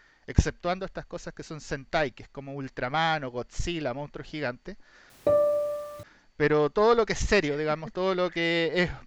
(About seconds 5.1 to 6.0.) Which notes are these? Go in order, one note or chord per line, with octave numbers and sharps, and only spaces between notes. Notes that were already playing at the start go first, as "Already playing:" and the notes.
D5